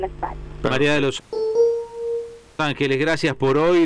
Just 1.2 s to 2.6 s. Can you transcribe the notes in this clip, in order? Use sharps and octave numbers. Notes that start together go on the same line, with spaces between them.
A4
A#4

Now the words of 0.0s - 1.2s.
la España. María de Los